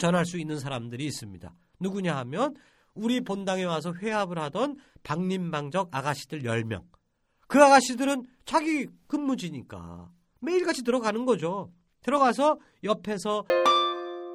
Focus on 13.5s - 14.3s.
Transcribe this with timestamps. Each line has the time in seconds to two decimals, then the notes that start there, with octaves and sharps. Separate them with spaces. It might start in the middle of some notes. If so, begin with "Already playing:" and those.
Already playing: F4 C5 D#5
13.66 D6